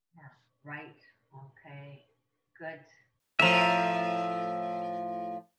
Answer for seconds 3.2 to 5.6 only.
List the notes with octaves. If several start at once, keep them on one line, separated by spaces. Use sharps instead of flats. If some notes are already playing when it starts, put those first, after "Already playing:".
A2 F3 E5 A#5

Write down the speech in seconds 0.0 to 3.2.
Yeah. Right. Okay. Good